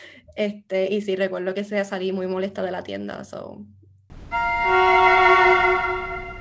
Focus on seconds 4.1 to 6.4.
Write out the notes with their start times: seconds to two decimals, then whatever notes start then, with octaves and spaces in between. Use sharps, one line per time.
4.33 F5 A#5
4.65 F#4